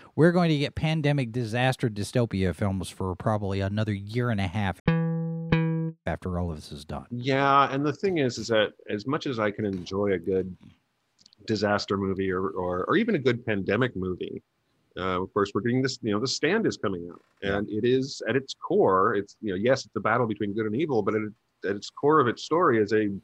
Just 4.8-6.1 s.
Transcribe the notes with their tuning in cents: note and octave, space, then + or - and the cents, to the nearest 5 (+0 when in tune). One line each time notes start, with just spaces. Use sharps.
E3 -5
E3 -25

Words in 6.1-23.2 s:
after all of this is done. Yeah, and the thing is, is that as much as I can enjoy a good disaster movie or or, or even a good pandemic movie, uh, of course, we're getting this. You know, The Stand is coming out, and it is at its core. It's you know, yes, it's a battle between good and evil, but at, at its core of its story is a